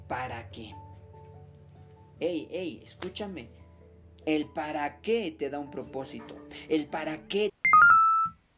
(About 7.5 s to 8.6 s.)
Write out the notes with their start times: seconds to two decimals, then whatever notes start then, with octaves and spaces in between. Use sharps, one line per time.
7.65 C7
7.73 D#6
7.82 F6
7.90 E6